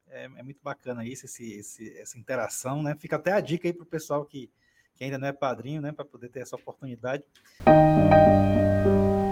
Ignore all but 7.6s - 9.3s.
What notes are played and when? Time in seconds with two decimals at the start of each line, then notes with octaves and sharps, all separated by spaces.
7.67 D#3 D#5 G5
7.97 G2
8.11 D#5 G5
8.26 G2
8.55 G2
8.85 G3